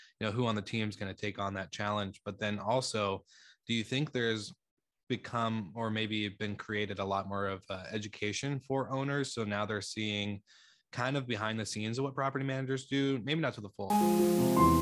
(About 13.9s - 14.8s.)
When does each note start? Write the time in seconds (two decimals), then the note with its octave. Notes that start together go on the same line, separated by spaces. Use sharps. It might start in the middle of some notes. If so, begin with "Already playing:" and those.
Already playing: G#3 G#5
14.01 F3
14.19 F3
14.38 C3
14.57 E2 C6